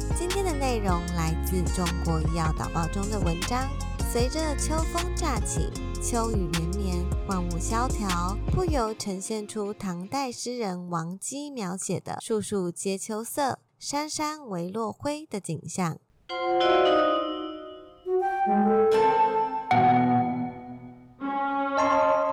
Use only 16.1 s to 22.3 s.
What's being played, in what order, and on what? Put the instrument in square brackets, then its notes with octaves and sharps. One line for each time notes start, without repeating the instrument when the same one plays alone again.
[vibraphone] F4 C5 F#5 C6
E4 F#4 C5 D5 D#5 F5
D#4 E4
[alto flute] F#4
G5
G#3
A4
[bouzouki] D#3 C4 A5
[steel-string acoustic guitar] E2 B2 [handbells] F#5
[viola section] C#4
[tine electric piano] D#5 A5 C6